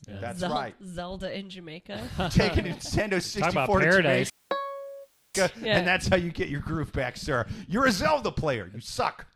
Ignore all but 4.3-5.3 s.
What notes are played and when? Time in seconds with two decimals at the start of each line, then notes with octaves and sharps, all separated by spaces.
4.51 C#5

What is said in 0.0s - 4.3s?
That's Zel- right. Zelda in Jamaica. taking a Nintendo Talk about 64 to paradise.